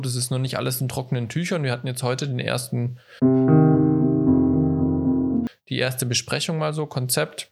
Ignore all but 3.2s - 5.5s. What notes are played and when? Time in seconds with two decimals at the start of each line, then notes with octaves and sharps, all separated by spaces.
3.22 C3
3.48 D#3
3.75 D#3
4.01 C3
4.26 F2
4.53 D#3
4.79 F2
5.05 F2
5.32 A#3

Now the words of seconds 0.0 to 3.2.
Das ist noch nicht alles in trockenen Tüchern. Wir hatten jetzt heute den ersten,